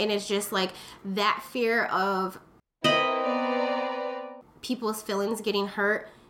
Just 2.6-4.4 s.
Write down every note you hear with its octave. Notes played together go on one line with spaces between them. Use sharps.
C4 E4 A#4 B4 D#5 B5
B3 D5 A#5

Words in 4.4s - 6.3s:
people's feelings getting hurt